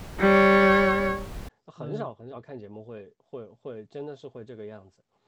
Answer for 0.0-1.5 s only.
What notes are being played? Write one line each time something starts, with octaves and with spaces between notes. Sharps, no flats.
G3 C#5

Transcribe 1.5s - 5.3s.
很少很少看节目会会会真的是会这个样子，